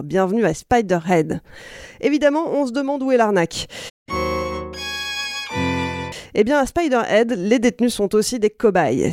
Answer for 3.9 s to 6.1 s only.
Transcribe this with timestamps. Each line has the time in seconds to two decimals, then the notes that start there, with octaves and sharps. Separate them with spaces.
4.09 D#2 F#3 C5 C#6
4.76 G#5 C#6 G#6
5.50 F2 C3 B4 A5 D6